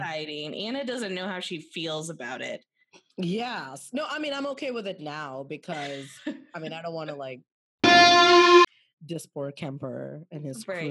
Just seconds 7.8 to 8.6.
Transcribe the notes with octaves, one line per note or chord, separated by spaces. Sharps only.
F4